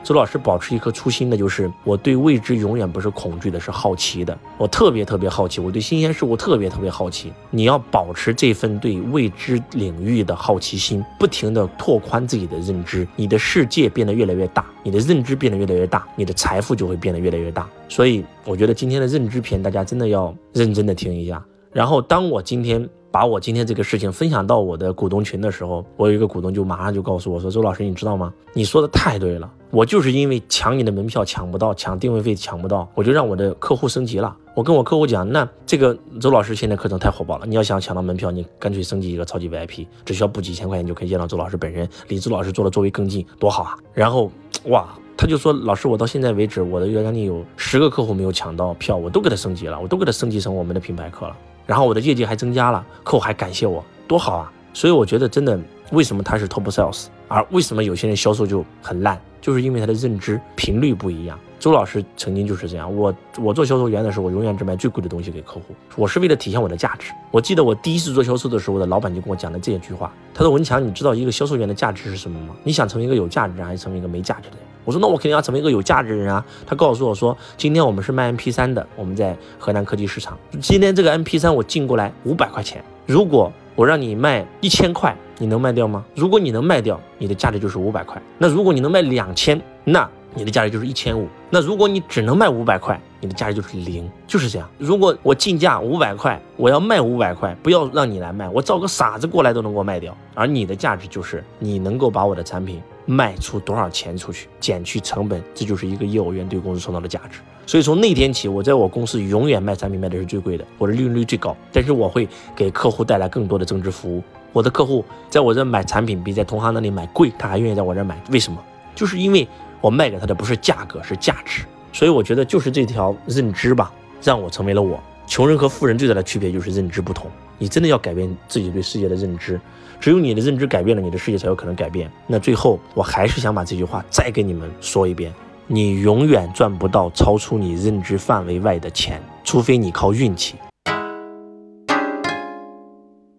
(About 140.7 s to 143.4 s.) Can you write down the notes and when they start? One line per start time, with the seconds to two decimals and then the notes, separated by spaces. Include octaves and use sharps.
140.86 G#3 E4 F#5
141.89 G#3 C#4 D4 E4 G4 G#4
142.24 F4 G#5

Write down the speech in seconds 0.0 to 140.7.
周老师保持一颗初心的，就是我对未知永远不是恐惧的，是好奇的。我特别特别好奇，我对新鲜事物特别特别好奇。你要保持这份对未知领域的好奇心，不停的拓宽自己的认知，你的世界变得越来越大，你的认知变得越来越大，你的财富就会变得越来越大。所以我觉得今天的认知篇，大家真的要。认真的听一下，然后当我今天把我今天这个事情分享到我的股东群的时候，我有一个股东就马上就告诉我说：“周老师，你知道吗？你说的太对了，我就是因为抢你的门票抢不到，抢定位费抢不到，我就让我的客户升级了。我跟我客户讲，那这个周老师现在课程太火爆了，你要想抢到门票，你干脆升级一个超级 VIP，只需要补几千块钱就可以见到周老师本人，离周老师做的座位更近，多好啊！然后哇。”他就说：“老师，我到现在为止，我的将近有十个客户没有抢到票，我都给他升级了，我都给他升级成我们的品牌课了。然后我的业绩还增加了，客户还感谢我，多好啊！所以我觉得真的，为什么他是 top sales，而为什么有些人销售就很烂，就是因为他的认知频率不一样。”周老师曾经就是这样，我我做销售员的时候，我永远只卖最贵的东西给客户，我是为了体现我的价值。我记得我第一次做销售的时候，我的老板就跟我讲了这句话，他说：“文强，你知道一个销售员的价值是什么吗？你想成为一个有价值的人，还是成为一个没价值的人？”我说：“那我肯定要成为一个有价值的人啊。”他告诉我说：“今天我们是卖 MP3 的，我们在河南科技市场，今天这个 MP3 我进过来五百块钱，如果我让你卖一千块，你能卖掉吗？如果你能卖掉，你的价值就是五百块。那如果你能卖两千，那……”你的价值就是一千五，那如果你只能卖五百块，你的价值就是零，就是这样。如果我进价五百块，我要卖五百块，不要让你来卖，我找个傻子过来都能给我卖掉。而你的价值就是你能够把我的产品卖出多少钱出去，减去成本，这就是一个业务员对公司创造的价值。所以从那天起，我在我公司永远卖产品卖的是最贵的，我的利润率最高，但是我会给客户带来更多的增值服务。我的客户在我这买产品比在同行那里买贵，他还愿意在我这买，为什么？就是因为。我卖给他的不是价格，是价值，所以我觉得就是这条认知吧，让我成为了我。穷人和富人最大的区别就是认知不同。你真的要改变自己对世界的认知，只有你的认知改变了，你的世界才有可能改变。那最后，我还是想把这句话再给你们说一遍：你永远赚不到超出你认知范围外的钱，除非你靠运气。